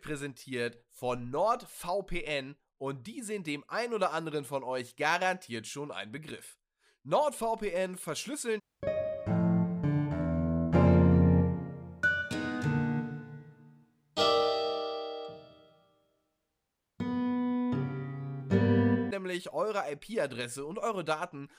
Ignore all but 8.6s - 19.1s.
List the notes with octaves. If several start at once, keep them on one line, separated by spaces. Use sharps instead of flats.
C#5 D#5
A2 F3
D3
E2
F2 C#3 A#3 F4 C5 D5
D5 F#6
G#3 B3 D#4
A#2 D3
D#4 G4 A#4 D5 E5
B3
C#3 G4
G#2 G3 A#3 B3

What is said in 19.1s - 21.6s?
nämlich eure IP-Adresse und eure Daten